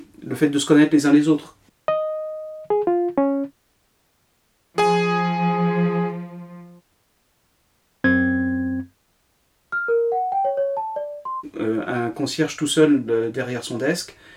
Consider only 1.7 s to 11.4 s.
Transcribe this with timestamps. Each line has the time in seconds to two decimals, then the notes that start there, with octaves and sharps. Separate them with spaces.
1.88 D#5
2.70 G#4
2.87 F4
3.18 C#4
4.78 F3 G#4 G#5
8.04 F#2 C4 G#6
9.72 F6
9.88 A#4
10.12 F#5
10.32 G5
10.45 C#5
10.57 C#5
10.77 A5
10.96 D5
11.25 C6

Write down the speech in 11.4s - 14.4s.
euh, un concierge tout seul derrière son desk,